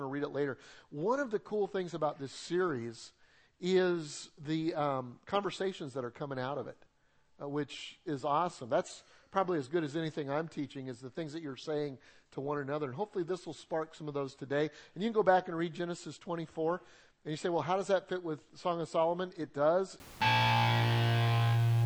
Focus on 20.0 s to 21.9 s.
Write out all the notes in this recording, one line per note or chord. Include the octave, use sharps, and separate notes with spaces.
A#2 A5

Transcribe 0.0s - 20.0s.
to read it later. One of the cool things about this series is the um, conversations that are coming out of it, uh, which is awesome. That's probably as good as anything I'm teaching is the things that you're saying to one another. And hopefully this will spark some of those today. And you can go back and read Genesis 24. And you say, well, how does that fit with Song of Solomon? It does.